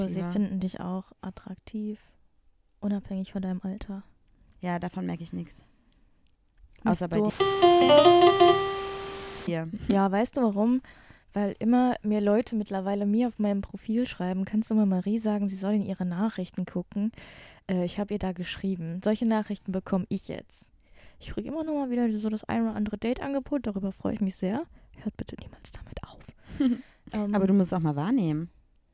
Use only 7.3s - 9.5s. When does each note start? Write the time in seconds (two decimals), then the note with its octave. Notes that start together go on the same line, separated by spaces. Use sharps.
7.40 G4
7.62 F4
7.81 C4
7.89 D4
7.98 D#4
8.05 F4
8.22 F4
8.27 G4
8.40 F4
8.48 G4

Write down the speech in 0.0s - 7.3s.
glaube, sie finden dich auch attraktiv, unabhängig von deinem Alter. ja, davon merke ich nichts. Außer Nicht bei du.